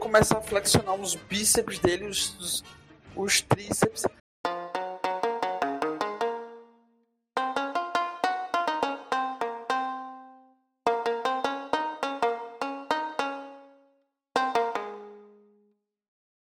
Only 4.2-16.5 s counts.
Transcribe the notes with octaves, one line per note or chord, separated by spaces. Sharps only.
F3
F#3
F#3
A#3
F#3
C#3
D#3
G#3
A#3
C4
C#4
F4
F4
F#4
F4
D#4
C#4
C4
A#3
C4
A#3
A#3
C4
C#4
D#4
C#4
A#3
C#4
D#4
C#4
C4
A#3
G#3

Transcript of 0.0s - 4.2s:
começa a flexionar os bíceps dele, os, os, os tríceps,